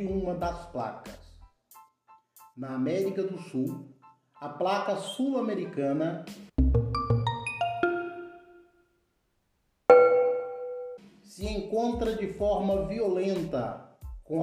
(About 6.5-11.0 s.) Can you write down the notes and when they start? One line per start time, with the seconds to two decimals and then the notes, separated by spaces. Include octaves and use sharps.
6.58 C2
6.75 A#2
6.95 D6
7.10 A#2
7.27 A#5
7.47 D#7
7.61 F5
7.83 F4
9.90 B4 G5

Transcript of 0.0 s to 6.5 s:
uma das placas na América do Sul, a placa sul-americana